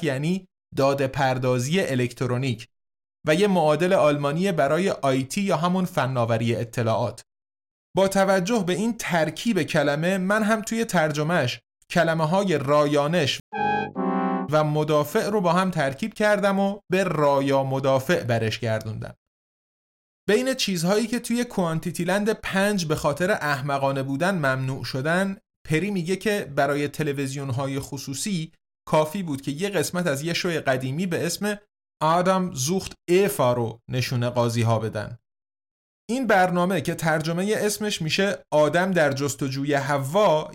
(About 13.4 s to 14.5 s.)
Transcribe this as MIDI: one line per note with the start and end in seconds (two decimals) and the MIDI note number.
13.53 13.84 31
13.53 13.84 56
13.53 13.84 69
13.53 13.84 79
13.53 13.84 80
13.95 14.42 54
13.95 14.42 55
13.95 14.42 60
13.95 14.42 62
13.95 14.42 64
13.95 14.42 66